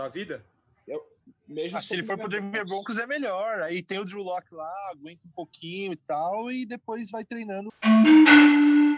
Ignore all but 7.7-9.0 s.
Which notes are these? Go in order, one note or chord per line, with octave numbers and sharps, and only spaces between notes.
A3
D#4
D4